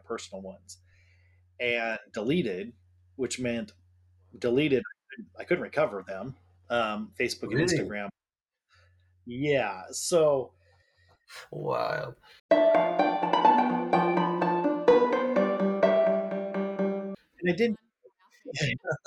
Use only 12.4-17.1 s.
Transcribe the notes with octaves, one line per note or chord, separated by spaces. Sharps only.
D4 E5
F3 F5
D4 G5
F3 A5
B5
B3 A5
G5
F3
F3 G5
F3 B5
F3 A5
D4
B3 B4
B3 C5
G3 D5
G3
G3 E5
G3
G3
G3
G3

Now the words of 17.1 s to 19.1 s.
and it didn't